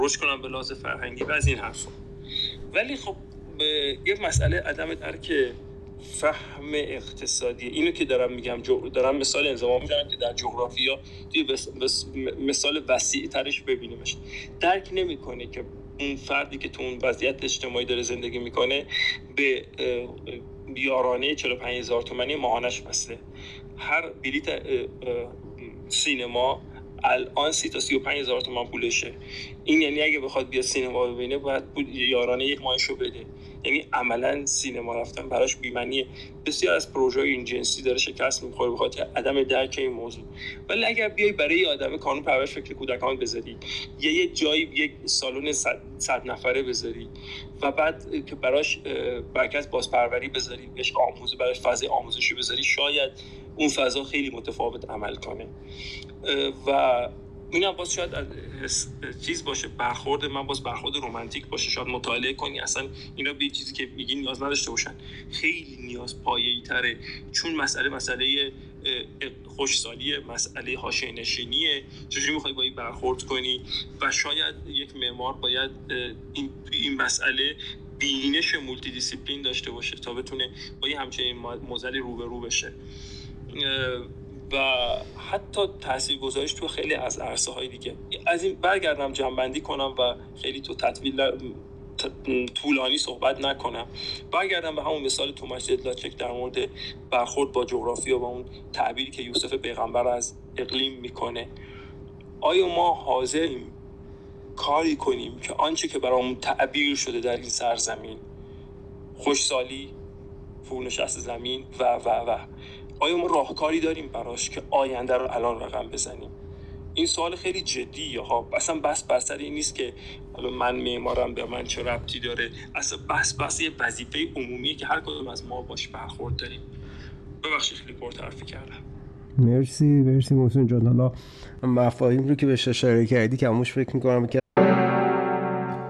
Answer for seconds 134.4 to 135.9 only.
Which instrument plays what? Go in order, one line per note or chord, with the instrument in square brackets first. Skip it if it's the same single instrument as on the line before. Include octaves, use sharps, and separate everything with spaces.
[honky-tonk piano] C3 F#3 G3 A3